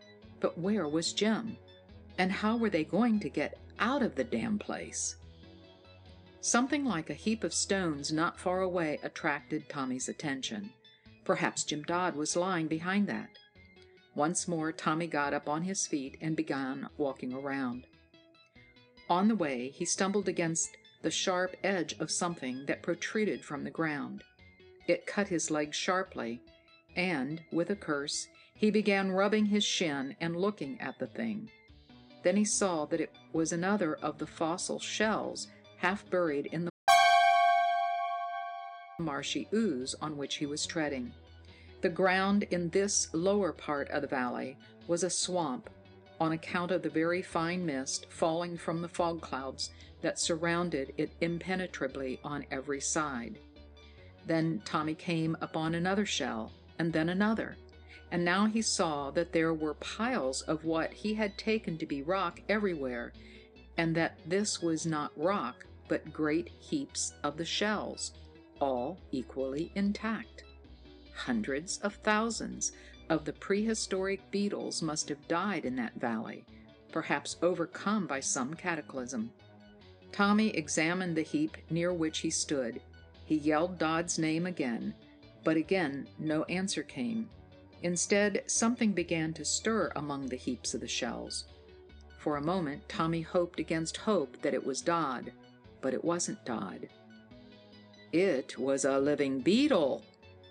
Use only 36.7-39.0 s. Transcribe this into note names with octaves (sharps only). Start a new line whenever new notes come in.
F5 G5 C#6